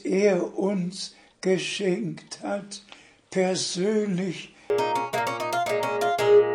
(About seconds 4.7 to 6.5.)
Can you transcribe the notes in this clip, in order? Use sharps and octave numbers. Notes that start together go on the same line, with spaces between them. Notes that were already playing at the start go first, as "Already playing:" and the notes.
Already playing: A#2 G#3
D#4
C#4
G#3 A#3
A#2
C#4
D#4
F4
A#2 G#3 D#4
C#4
F4
A#2 G#3 G#4